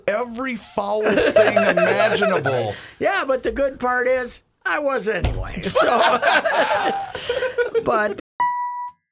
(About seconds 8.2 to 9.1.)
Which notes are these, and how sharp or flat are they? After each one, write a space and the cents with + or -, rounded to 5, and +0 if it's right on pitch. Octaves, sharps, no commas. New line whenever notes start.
B5 -15